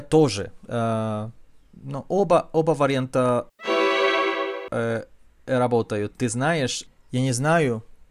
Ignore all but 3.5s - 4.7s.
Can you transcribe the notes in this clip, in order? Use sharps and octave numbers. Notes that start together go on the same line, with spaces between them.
E4 G4 B4 C#5 E5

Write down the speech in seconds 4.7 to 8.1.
э, работают. Ты знаешь, я не знаю,